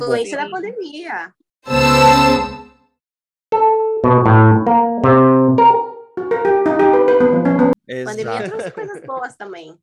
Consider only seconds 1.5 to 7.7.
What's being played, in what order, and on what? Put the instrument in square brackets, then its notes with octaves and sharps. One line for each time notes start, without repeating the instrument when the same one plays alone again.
[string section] C#2 C#3 B3 C5 A5 E6
[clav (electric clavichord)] A4
B2
A2
A#3
C3
A#4
[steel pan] F#4
A#4
G4
D#4
G4
B4
B4
B3
F3
C#4
B3